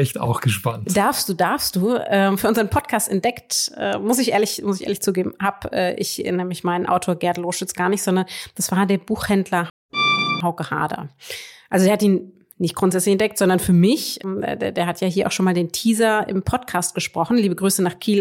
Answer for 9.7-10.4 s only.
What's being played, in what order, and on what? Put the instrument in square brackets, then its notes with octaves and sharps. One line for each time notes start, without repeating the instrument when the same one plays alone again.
[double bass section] C#3 E3 G3 A#3 [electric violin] D6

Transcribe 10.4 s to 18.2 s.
Hauke Hader. Also er hat ihn nicht grundsätzlich entdeckt, sondern für mich, ähm, der, der, hat ja hier auch schon mal den Teaser im Podcast gesprochen. Liebe Grüße nach Kiel